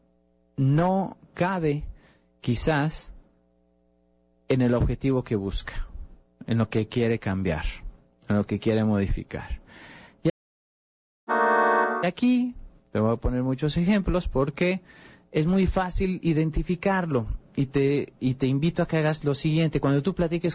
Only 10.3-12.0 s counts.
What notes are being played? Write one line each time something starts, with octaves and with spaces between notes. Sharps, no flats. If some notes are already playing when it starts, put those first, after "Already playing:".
A3 A#3 D4 D#4 F#4